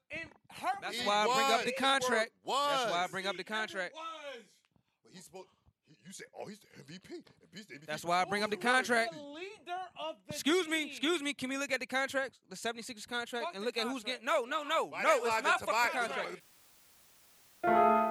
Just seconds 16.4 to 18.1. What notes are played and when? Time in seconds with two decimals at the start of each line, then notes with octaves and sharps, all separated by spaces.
17.63 F4
17.67 A3
17.71 A4
17.75 G#4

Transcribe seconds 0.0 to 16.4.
and hurt That's He why I bring up the contract. Was. That's why I bring up the contract. Was. But he- You say, oh, he's the MVP. Embiid's the MVP. That's why I bring up the contract. The leader of the Excuse me, excuse me. Can we look at the contracts, the 76 contract, Fuck and the look at who's contract. getting? No, no, no, By no. that It's logic, not fuck the contract.